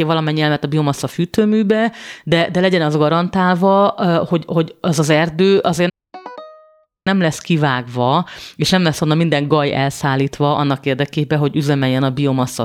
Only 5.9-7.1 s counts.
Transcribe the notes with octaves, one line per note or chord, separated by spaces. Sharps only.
F#4
B4
D#5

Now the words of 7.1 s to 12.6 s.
nem lesz kivágva, és nem lesz onnan minden gaj elszállítva annak érdekében, hogy üzemeljen a biomassa